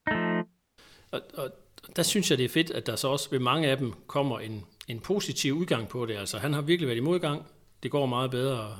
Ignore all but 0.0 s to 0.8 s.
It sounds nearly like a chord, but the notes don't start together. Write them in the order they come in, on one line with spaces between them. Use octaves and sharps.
D#4 A3 F3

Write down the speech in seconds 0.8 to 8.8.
og, og der synes jeg, det er fedt, at der så også ved mange af dem kommer en, en positiv udgang på det. Altså, han har virkelig været i modgang. Det går meget bedre.